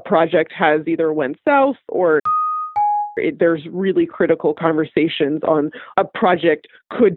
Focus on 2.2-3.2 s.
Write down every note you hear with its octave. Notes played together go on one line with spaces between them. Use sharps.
D#6
G#5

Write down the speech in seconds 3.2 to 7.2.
it, there's really critical conversations on a project could